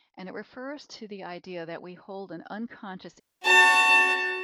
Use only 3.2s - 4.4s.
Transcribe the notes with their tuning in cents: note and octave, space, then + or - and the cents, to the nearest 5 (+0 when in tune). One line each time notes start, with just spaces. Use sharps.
F#4 +0 A5 +25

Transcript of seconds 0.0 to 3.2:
and it refers to the idea that we hold an unconscious